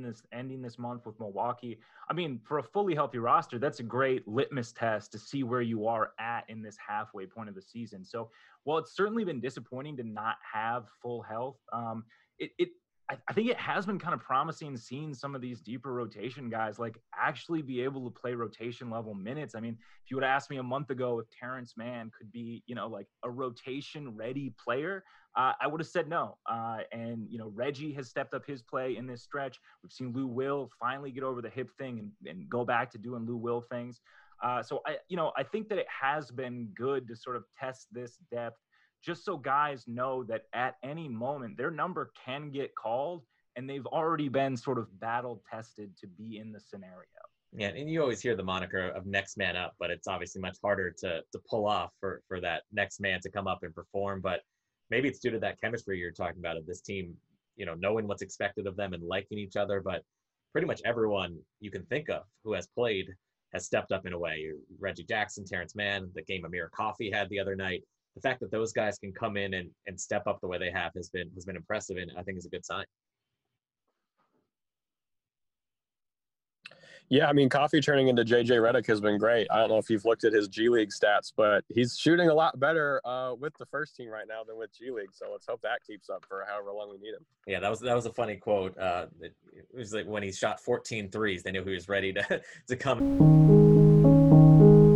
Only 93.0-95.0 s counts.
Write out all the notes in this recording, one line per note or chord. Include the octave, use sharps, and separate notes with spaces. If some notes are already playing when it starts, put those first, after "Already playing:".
Already playing: C#4
D#3
G#3
D#3
C#4
D#3
G#3